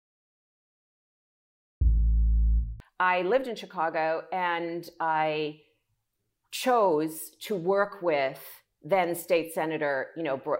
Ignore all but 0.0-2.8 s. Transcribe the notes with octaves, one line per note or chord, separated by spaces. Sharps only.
A1